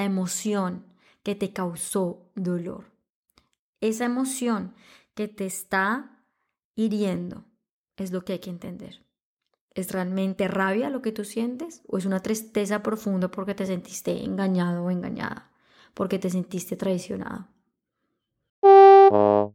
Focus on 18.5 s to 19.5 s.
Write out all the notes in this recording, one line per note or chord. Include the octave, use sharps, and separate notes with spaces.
G4
G#2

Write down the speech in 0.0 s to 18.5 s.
emoción que te causó dolor. Esa emoción que te está hiriendo es lo que hay que entender. ¿Es realmente rabia lo que tú sientes o es una tristeza profunda porque te sentiste engañado o engañada, porque te sentiste traicionado?